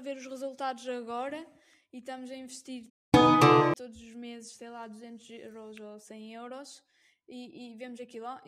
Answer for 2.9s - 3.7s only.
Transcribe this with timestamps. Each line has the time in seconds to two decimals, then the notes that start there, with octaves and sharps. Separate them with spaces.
3.14 B3 D#4 G#5 D#6
3.42 D3 F4